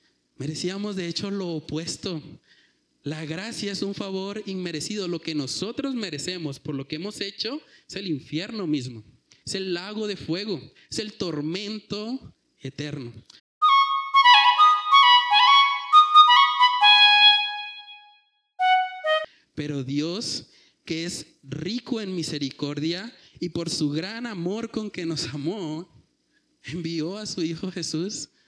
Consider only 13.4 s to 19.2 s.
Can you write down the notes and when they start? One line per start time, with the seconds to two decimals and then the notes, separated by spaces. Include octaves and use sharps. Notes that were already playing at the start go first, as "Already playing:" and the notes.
13.62 D#6
13.69 C#6
14.14 C#6
14.24 B5
14.34 G#5
14.45 B5
14.58 D#6
14.92 C#6
15.03 B5
15.31 G#5
15.40 B5
15.47 C#6
15.93 D#6
16.14 D#6
16.28 B5
16.37 C#6
16.59 B5
16.81 G#5
18.59 F#5
19.04 D#5